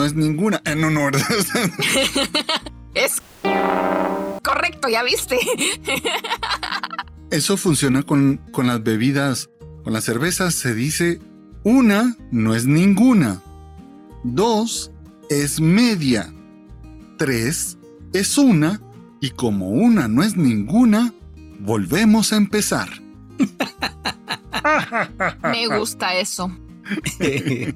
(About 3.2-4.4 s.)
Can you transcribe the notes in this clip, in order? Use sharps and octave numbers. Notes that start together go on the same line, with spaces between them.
F#2 G3 D#4 G4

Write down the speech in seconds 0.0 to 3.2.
es ninguna. Eh, no, no, ¿verdad? es